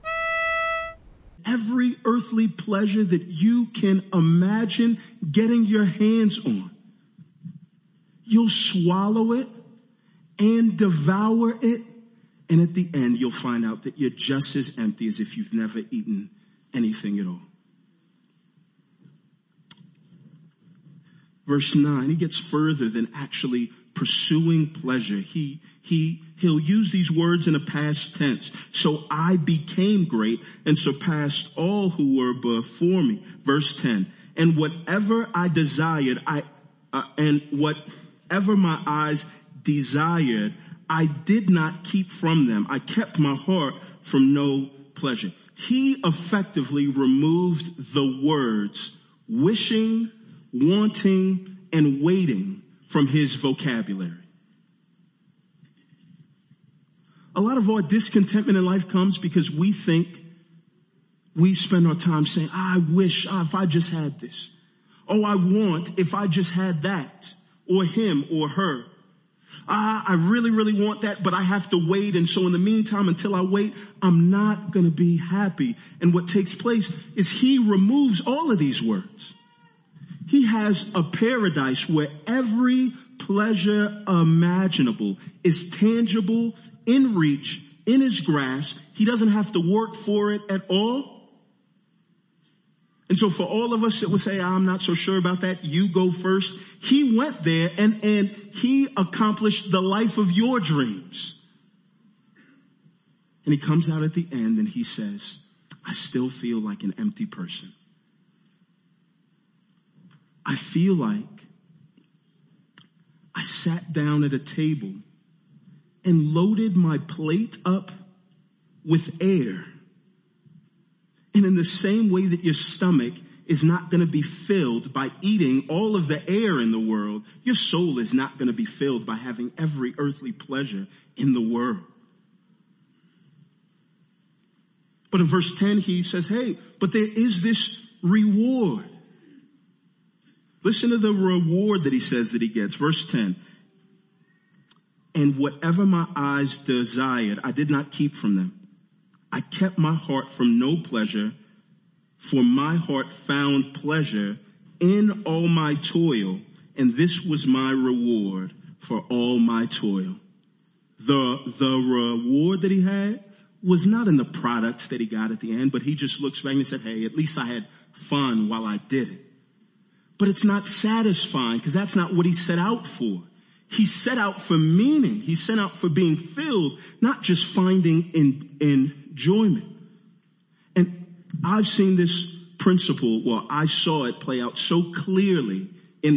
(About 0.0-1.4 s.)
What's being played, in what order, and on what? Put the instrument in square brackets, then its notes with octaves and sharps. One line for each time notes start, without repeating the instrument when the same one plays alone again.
[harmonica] E5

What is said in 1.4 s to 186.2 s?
every earthly pleasure that you can imagine getting your hands on, you'll swallow it and devour it. And at the end, you'll find out that you're just as empty as if you've never eaten anything at all. Verse 9, he gets further than actually pursuing pleasure. He, he, he'll use these words in a past tense. So I became great and surpassed all who were before me. Verse 10. And whatever I desired, I, uh, and whatever my eyes desired, I did not keep from them. I kept my heart from no pleasure. He effectively removed the words wishing, wanting, and waiting from his vocabulary. A lot of our discontentment in life comes because we think we spend our time saying, I wish oh, if I just had this. Oh, I want if I just had that or him or her. Ah, I really, really want that, but I have to wait. And so in the meantime, until I wait, I'm not going to be happy. And what takes place is he removes all of these words. He has a paradise where every pleasure imaginable is tangible, in reach, in his grasp. He doesn't have to work for it at all. And so for all of us that would say, I'm not so sure about that, you go first. He went there and, and he accomplished the life of your dreams. And he comes out at the end and he says, I still feel like an empty person. I feel like I sat down at a table and loaded my plate up with air. And in the same way that your stomach is not going to be filled by eating all of the air in the world, your soul is not going to be filled by having every earthly pleasure in the world. But in verse 10, he says, hey, but there is this reward. Listen to the reward that he says that he gets. Verse 10. And whatever my eyes desired, I did not keep from them. I kept my heart from no pleasure, for my heart found pleasure in all my toil, and this was my reward for all my toil. The, the reward that he had was not in the products that he got at the end, but he just looks back and said, hey, at least I had fun while I did it. But it's not satisfying because that's not what he set out for. He set out for meaning. He set out for being filled, not just finding in, enjoyment. And I've seen this principle, well, I saw it play out so clearly in